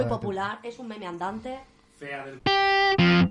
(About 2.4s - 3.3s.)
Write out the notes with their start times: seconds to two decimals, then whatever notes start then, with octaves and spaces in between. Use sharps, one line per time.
2.47 G4
2.99 F2 F3